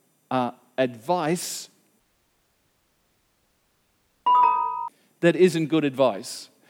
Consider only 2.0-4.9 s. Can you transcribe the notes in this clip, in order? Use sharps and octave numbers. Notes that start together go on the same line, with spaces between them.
B5
D#6
A#5